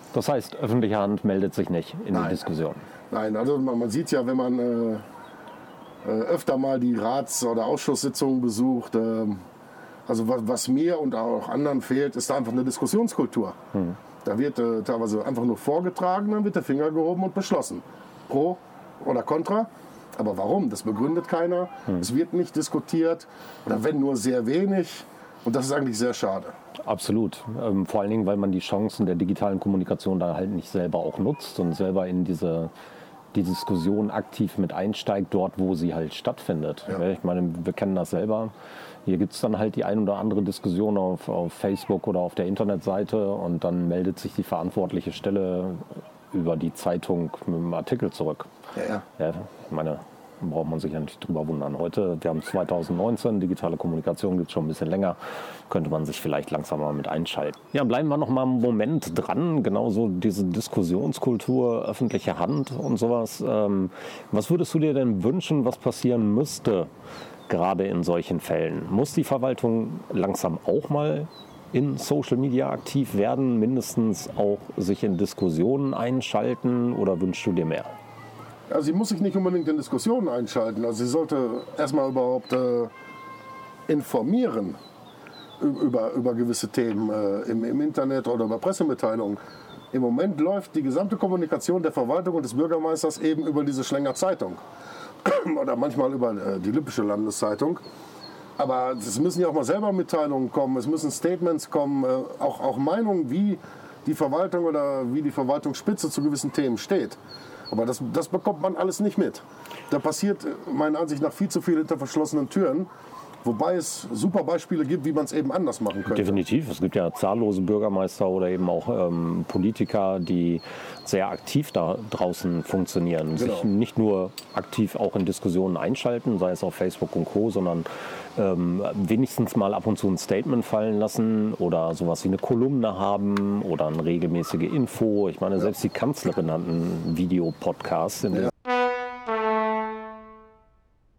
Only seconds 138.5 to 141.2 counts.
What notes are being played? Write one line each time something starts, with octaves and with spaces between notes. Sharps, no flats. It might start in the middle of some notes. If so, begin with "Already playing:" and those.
B3
A3